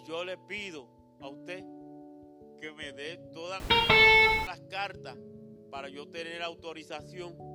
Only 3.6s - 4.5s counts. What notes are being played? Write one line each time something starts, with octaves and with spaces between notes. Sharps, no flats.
A#4
A4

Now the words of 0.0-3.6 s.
yo le pido a usted que me dé todas